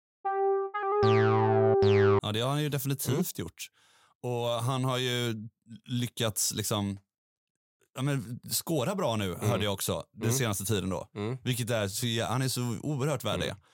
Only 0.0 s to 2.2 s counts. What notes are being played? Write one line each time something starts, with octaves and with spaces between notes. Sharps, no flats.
G4
G#4
G4
G#4
A2 G4
G#2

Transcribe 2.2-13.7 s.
Ja, det har han ju definitivt gjort. Och han har ju lyckats liksom ja, men, skåra bra nu, hörde jag också, den senaste tiden då. Mm. Vilket är, så, ja, han är så oerhört värd det.